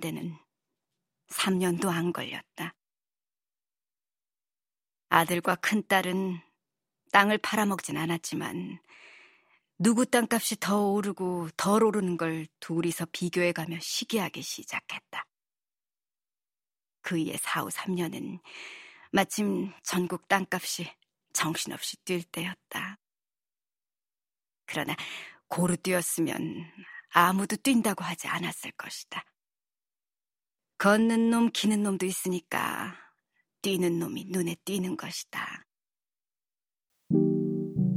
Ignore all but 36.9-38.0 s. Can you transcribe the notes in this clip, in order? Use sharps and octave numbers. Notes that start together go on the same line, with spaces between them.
D#3 F#3 A#3 D#4 G4
C3 D#3 F#3